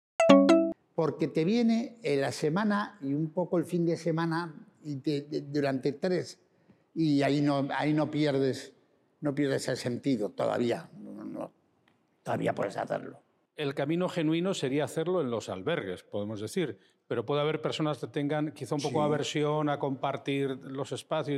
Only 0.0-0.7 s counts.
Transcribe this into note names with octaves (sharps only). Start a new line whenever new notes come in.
E5
G3 C#4 C#5
E4 E5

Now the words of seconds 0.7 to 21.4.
porque te viene la semana y un poco el fin de semana y durante tres. Y ahí no, ahí no pierdes no pierdes el sentido todavía. Todavía puedes hacerlo. El camino genuino sería hacerlo en los albergues, podemos decir, pero puede haber personas que tengan quizá un poco de aversión a compartir los espacios